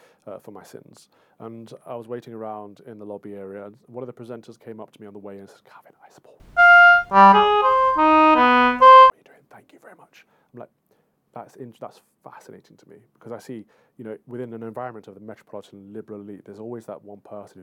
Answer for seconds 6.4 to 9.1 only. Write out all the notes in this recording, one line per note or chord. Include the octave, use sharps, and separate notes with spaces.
F5
G3
G#4
C5
D#4
B3
C5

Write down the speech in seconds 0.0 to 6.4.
uh, for my sins, and I was waiting around in the lobby area, and one of the presenters came up to me on the way and said, Calvin, I support